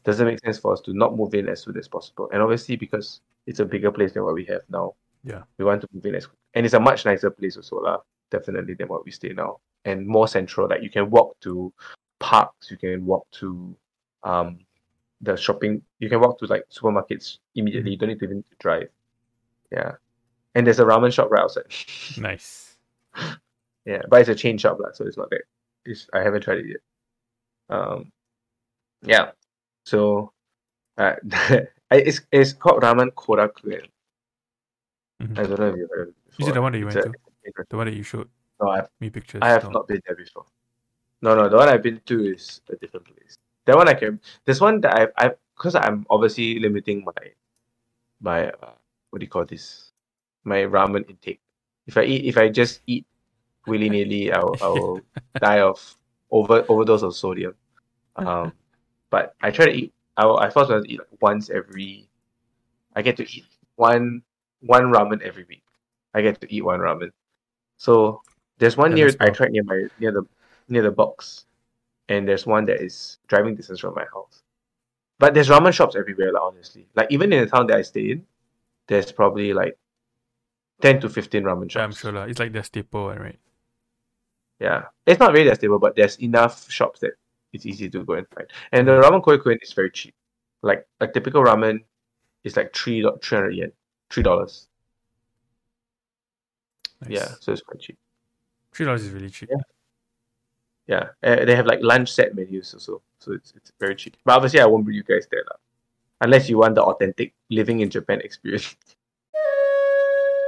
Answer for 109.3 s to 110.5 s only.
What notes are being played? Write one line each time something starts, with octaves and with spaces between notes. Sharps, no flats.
D#5
C#5